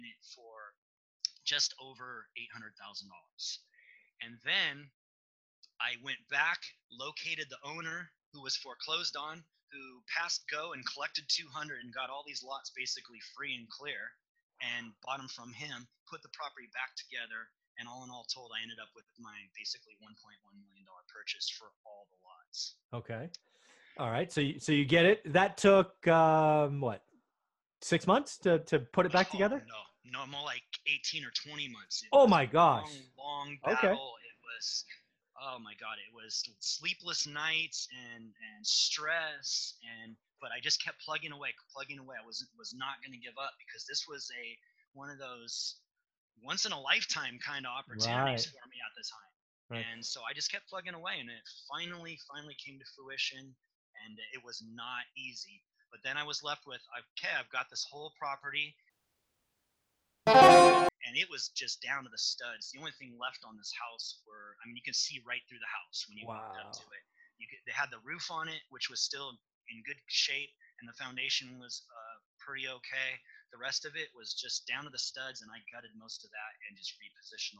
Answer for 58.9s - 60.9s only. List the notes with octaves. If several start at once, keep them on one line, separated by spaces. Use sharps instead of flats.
A3
C4
F#4
F4